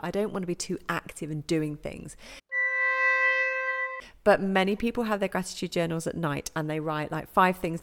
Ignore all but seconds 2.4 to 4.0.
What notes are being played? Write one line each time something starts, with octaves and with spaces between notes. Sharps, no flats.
C5 B6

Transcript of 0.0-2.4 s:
I don't want to be too active in doing things.